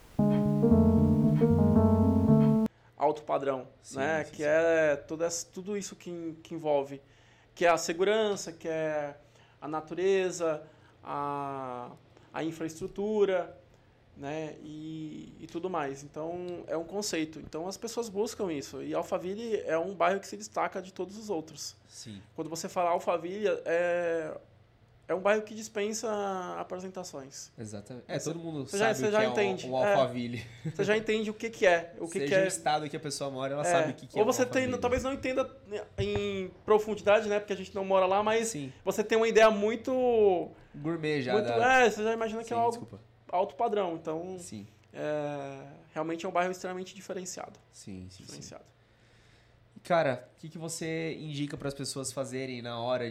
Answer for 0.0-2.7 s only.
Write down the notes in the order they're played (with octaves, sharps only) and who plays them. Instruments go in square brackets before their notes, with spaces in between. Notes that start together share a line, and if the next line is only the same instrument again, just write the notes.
[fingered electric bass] D3 [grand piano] G#3
[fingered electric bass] D3
[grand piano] A#3
[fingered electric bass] F2 [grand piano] A3
[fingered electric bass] D3
[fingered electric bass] D#3 [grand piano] A3
[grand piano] A#3
[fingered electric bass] F#2
[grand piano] G#3
[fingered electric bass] F#2 [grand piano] A3
[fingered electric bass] C4
[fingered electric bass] D3 [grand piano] A3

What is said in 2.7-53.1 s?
alto padrão, sim, né? Sim, que é tudo, tudo isso que, que envolve. Que é a segurança, que é a natureza, a, a infraestrutura, né? E, e tudo mais. Então, é um conceito. Então, as pessoas buscam isso. E Alphaville é um bairro que se destaca de todos os outros. Sim. Quando você fala Alphaville, é, é um bairro que dispensa apresentações. Exatamente. É, todo mundo você sabe já, o que já é entende. um, um Alphaville. É, você já entende o que, que é. O que Seja que é. o estado que a pessoa mora, ela é. sabe o que, que Ou é você tem, talvez não entenda em profundidade, né? Porque a gente não mora lá, mas Sim. você tem uma ideia muito... Gourmet já. Muito, da... É, você já imagina que Sim, é algo... Desculpa alto padrão. Então. É, realmente é um bairro extremamente diferenciado. Sim, sim. Diferenciado. Sim. Cara, o que, que você indica para as pessoas fazerem na hora